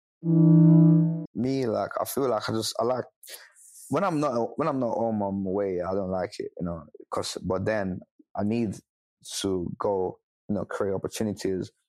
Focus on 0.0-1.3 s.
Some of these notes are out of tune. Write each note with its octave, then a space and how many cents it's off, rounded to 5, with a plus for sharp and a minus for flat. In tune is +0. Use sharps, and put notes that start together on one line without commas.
E3 +0 D4 +40